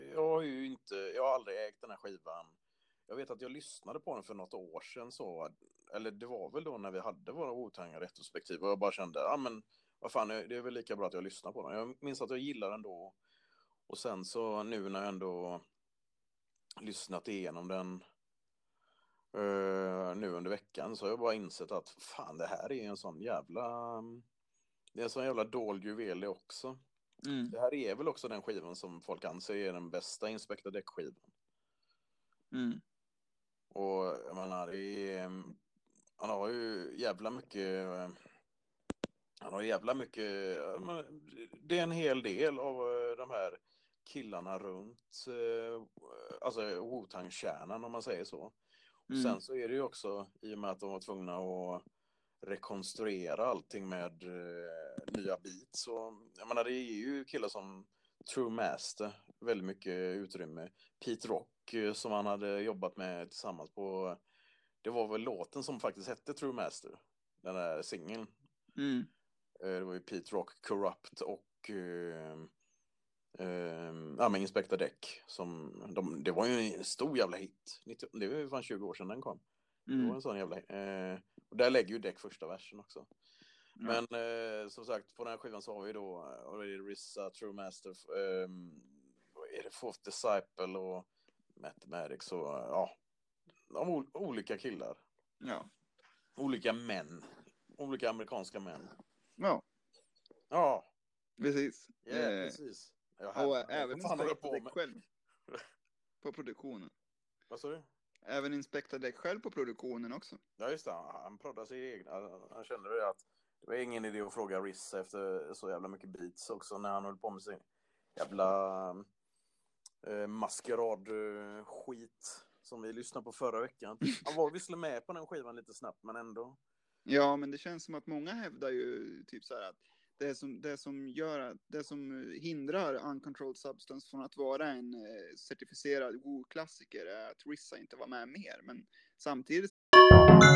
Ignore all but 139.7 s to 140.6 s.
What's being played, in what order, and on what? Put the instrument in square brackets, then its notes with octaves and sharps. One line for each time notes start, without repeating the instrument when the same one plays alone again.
[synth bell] F#4 D#5 C#6
[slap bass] E2
[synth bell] D#3 [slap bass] F3 G#3 C4
[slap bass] C#3 [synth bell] E6 F#6 C7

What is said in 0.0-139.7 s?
jag har ju inte... Jag har aldrig ägt den här skivan. Jag vet att jag lyssnade på den för något år sedan så... Eller det var väl då när vi hade våra otanga retrospektiv och jag bara kände, ja men vad fan, det är väl lika bra att jag lyssnar på den. Jag minns att jag gillade den då. Och sen så nu när jag ändå lyssnat igenom den Uh, nu under veckan så har jag bara insett att fan, det här är en sån jävla... Det är en sån jävla dold juvel det också. Mm. Det här är väl också den skivan som folk anser är den bästa Inspector Deck-skivan. Mm. Och jag menar, det är, han har ju jävla mycket... Han har jävla mycket... Det är en hel del av eh, de här killarna runt, eh, alltså Wu-Tang-kärnan om man säger så. Och Mm. sen så är det ju också, i och med att de var tvungna att rekonstruera allting med eh, nya beats. Så, jag menar, det är ju killar som True Master, väldigt mycket utrymme. Pete Rock eh, som han hade jobbat med tillsammans på, det var väl låten som faktiskt hette True Master, den där singeln. Mm. Eh, Det var ju Pete Rock, Corrupt och eh, eh, ja, men Inspector Deck. Som, de, det var ju en stor jävla hit. 90, det var ju fan 20 år sedan den kom. Det var Mm. en sån jävla... Eh, och där lägger ju Deck första versen också. Ja. Men eh, som sagt, på den här skivan så har vi då eh, är Rissa, True Master, eh, är det, Fourth Disciple och Mathematics och ja, de ol- olika killar. Ja. Olika män. Olika amerikanska män. ja, Ja, precis. ja Eh, precis. Och även på med? själv. På produktionen. Vad sa du? Även Inspector Deck själv på produktionen också. Ja, just det. Han proddade sig egna. Han kände det att det var ingen idé att fråga Riss efter så jävla mycket beats också när han höll på med sin jävla eh, maskerad-skit som vi lyssnade på förra veckan. Han var visserligen med på den skivan lite snabbt, men ändå. Ja, men det känns som att många hävdar ju typ så här att det som, det som gör det som hindrar Uncontrolled Substance från att vara en eh, certifierad Woo-klassiker är att Rissa inte var med mer. Men samtidigt